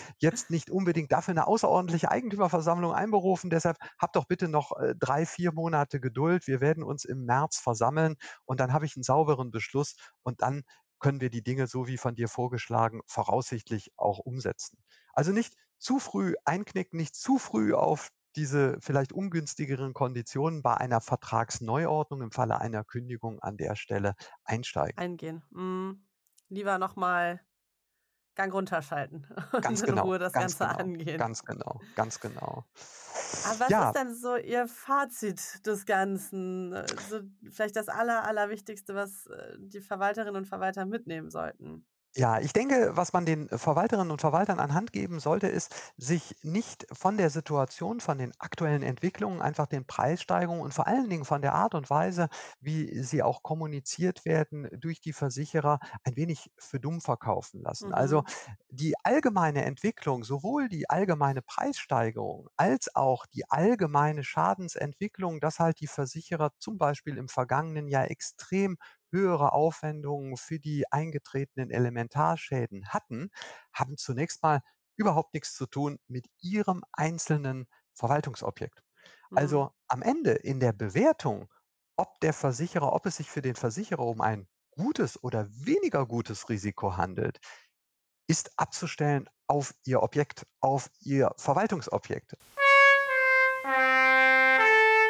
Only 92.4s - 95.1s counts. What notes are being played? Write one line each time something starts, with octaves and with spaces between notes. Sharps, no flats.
C#5
C5
C4
A4